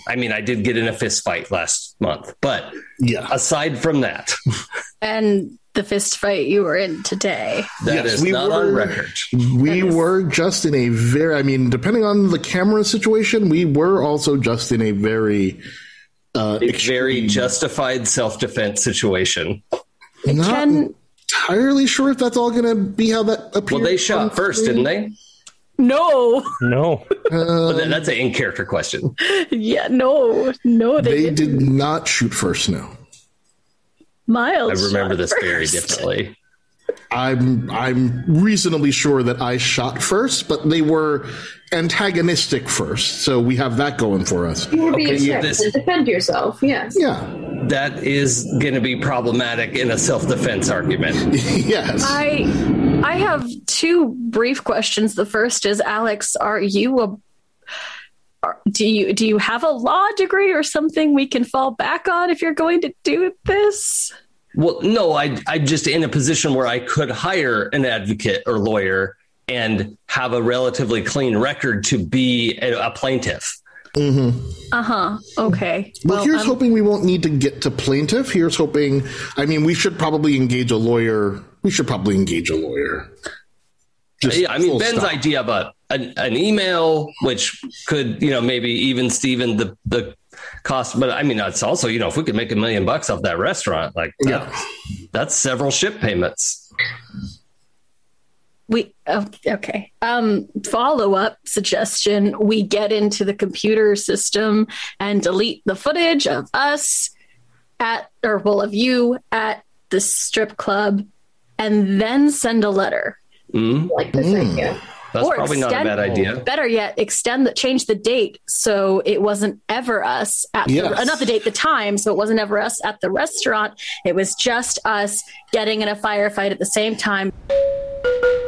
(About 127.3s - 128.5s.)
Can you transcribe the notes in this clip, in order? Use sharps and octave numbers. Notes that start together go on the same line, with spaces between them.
C#5
B4
B4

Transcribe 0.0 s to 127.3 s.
I mean, I did get in a fist fight last month, but Yeah, aside from that, And the fist fight you were in today. that is Yes, we not on record. we were just in a very. I mean, depending on the camera situation, we were also just in a very. Uh, A very justified self defense situation. I'm not Can entirely sure if that's all going to be how that appears. Well, they shot first, didn't they? no, No, But that's an in character question. yeah, no, no, they, They didn't. did not shoot first. No, Miles. I remember shot this very differently. I'm I'm reasonably sure that I shot first, but they were antagonistic first, so we have that going for us. You were being Okay, yeah, this- to defend yourself. Yes. Yeah. That is going to be problematic in a self defense argument. yes. I I have two brief questions. The first is Alex, are you a are, do you do you have a law degree or something we can fall back on if you're going to do this? Well, no, I, I'm just in a position where I could hire an advocate or lawyer and have a relatively clean record to be a, a plaintiff. Uh-huh. Okay. well, here's I'm- hoping we won't need to get to plaintiff. Here's hoping. I mean, we should probably engage a lawyer. We should probably engage a lawyer. Just yeah, I mean, Ben's stop. idea of an, an email, which could, you know, maybe even Stephen the, the cost. But I mean, it's also, you know, if we could make a million bucks off that restaurant, like, Yeah. that's several ship payments. we oh, okay. Um follow-up suggestion, we get into the computer system and delete the footage of us at or well of you at the strip club and then send a letter. Mm, like this idea. That's Or probably not a extend- bad idea. Better yet, extend the change the date so it wasn't ever us at Yes. the, uh, not the date, the time, so it wasn't ever us at the restaurant. It was just us getting in a firefight at the same time.